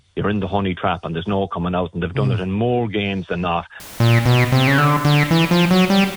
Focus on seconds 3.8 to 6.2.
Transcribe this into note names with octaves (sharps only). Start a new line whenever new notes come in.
A#2
B2
C3
C#3
D3
D3
E3
F3
F#3
G3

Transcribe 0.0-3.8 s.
you're in the honey trap and there's no coming out. And they've done mm. it in more games than not.